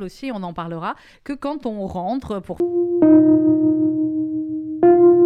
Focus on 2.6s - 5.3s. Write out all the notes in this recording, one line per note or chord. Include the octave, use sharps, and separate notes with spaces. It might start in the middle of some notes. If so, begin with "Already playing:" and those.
Already playing: F4
D#4
F4